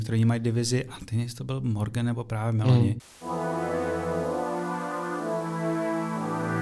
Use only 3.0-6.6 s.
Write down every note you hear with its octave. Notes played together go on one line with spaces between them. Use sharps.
F2 E3 B3
F3 B3 D4
E3 A3 E4
A2 E3 B3 D4 G4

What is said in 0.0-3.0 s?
kteří mají divizi, a teď to byl Morgan nebo právě Melanie, mm.